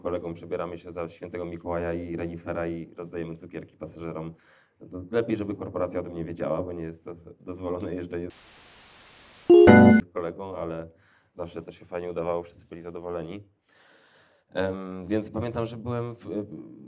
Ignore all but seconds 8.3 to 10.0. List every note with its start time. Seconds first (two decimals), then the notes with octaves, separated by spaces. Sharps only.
9.50 F4 G#4
9.67 G2 B2 A3 F#6 C7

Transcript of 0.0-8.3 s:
kolegą, przebieramy się za świętego Mikołaja i renifera i rozdajemy cukierki pasażerom. No To lepiej, żeby korporacja o tym nie wiedziała, bo nie jest to dozwolone jeżdżenie